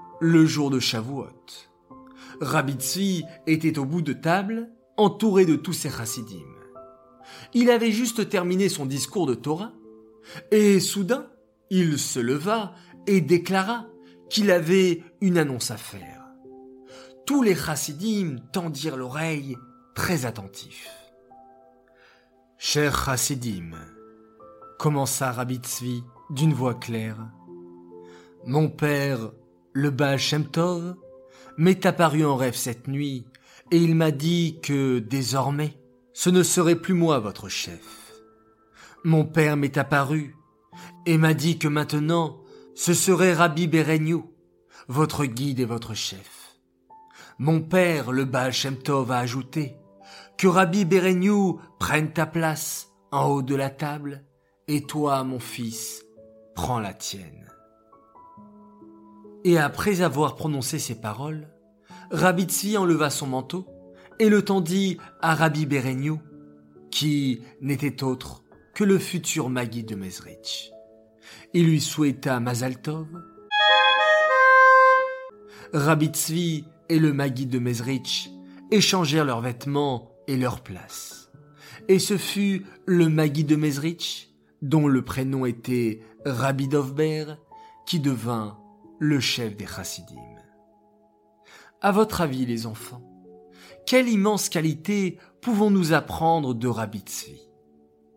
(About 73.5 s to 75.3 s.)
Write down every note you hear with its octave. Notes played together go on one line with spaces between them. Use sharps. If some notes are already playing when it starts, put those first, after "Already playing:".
Already playing: G#5
D#5
C5
D#5
C5